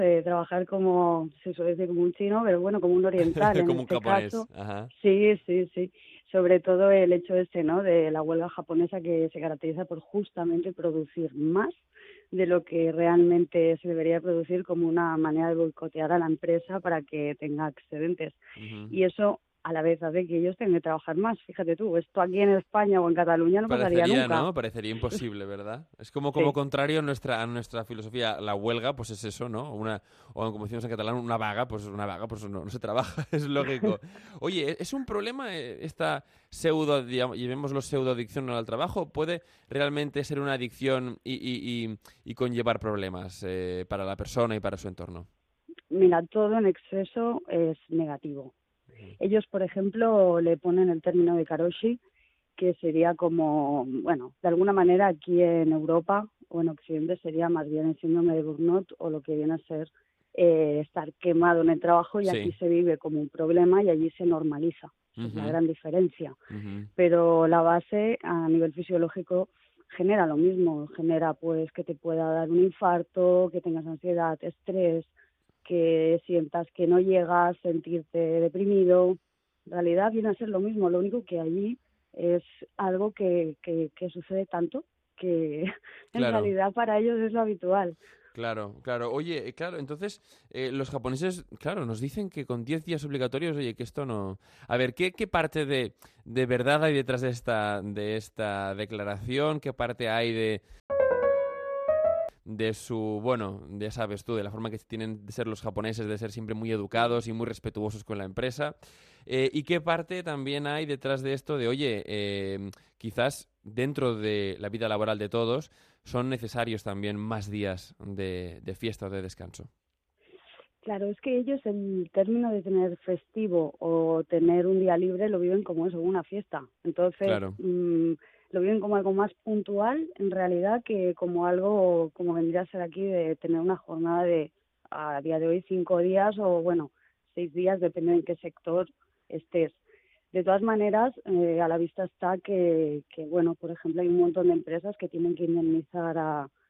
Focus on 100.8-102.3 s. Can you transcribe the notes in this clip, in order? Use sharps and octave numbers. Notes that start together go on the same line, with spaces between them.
C#5
C5
B4
C#5
D#5
E5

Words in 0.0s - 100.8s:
De trabajar como, se suele decir como un chino, pero bueno, como un oriental en un este japonés. caso. Ajá. Sí, sí, sí. Sobre todo el hecho ese, ¿no? De la huelga japonesa que se caracteriza por justamente producir más de lo que realmente se debería producir como una manera de boicotear a la empresa para que tenga excedentes. Y eso a la vez hace que ellos tengan que trabajar más. Fíjate tú, esto aquí en España o en Cataluña no pasaría nunca. ¿no? Parecería imposible, ¿verdad? Es como, como Sí. contrario a nuestra, a nuestra filosofía. La huelga, pues es eso, ¿no? Una, o como decimos en catalán, una vaga, pues una vaga, pues no, no se trabaja, es lógico. Oye, ¿es un problema eh, esta pseudo, digamos, llamémoslo pseudoadicción al trabajo? ¿Puede realmente ser una adicción y, y, y, y conllevar problemas eh, para la persona y para su entorno? Mira, todo en exceso es negativo. Ellos, por ejemplo, le ponen el término de karoshi, que sería como, bueno, de alguna manera aquí en Europa o en Occidente sería más bien el síndrome de burnout o lo que viene a ser eh, estar quemado en el trabajo y Sí. aquí se vive como un problema y allí se normaliza. Es la gran diferencia. Pero la base a nivel fisiológico genera lo mismo, genera pues que te pueda dar un infarto, que tengas ansiedad, estrés, que sientas que no llegas, sentirte deprimido. En realidad viene a ser lo mismo, lo único que allí es algo que, que, que sucede tanto que en realidad para ellos es lo habitual. Claro, claro. Oye, eh, claro, entonces eh, los japoneses, claro, nos dicen que con 10 días obligatorios, oye, que esto no... A ver, ¿qué, qué parte de, de verdad hay detrás de esta, de esta declaración? ¿Qué parte hay de,